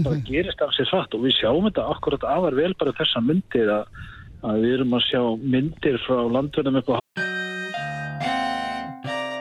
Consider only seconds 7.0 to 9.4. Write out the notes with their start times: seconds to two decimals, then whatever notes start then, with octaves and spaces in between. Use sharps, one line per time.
7.17 F#3 D#5 G6
7.74 D2 F5
8.21 D#2 C3 C4 F5 F#5
9.04 C3 D5 F5 A#5